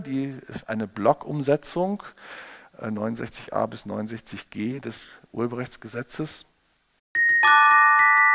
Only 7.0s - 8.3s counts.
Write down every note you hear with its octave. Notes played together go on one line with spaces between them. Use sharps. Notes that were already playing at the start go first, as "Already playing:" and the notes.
A#6
A#6
A5 D6 F#6 A6
A#6
B6
B6